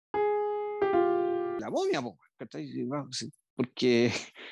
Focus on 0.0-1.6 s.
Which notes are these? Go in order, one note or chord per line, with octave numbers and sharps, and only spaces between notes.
G#4
G4
F4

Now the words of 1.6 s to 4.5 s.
la momia, porque